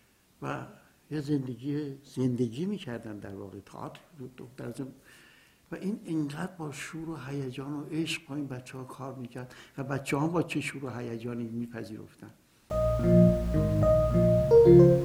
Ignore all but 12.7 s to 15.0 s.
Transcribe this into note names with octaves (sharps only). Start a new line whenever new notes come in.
A#1 D#5
A#2 F3
A#1
G#2 D#3
A#1 D#5
A#2 F3
C#2
A#4
C#3 F3 F4
C5